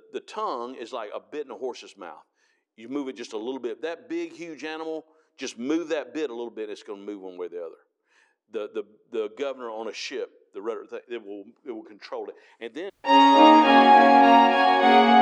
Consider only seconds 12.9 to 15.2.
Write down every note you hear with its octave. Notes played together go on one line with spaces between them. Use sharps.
C#4 G#4 A#5
A#3 D#4 G#4
A#3 C#4 F#4 G#5
A#3 C#4 F#4
A#3 F#4 A#5
C#4 F#4 G#5
A#3 C#4 G#4 F#5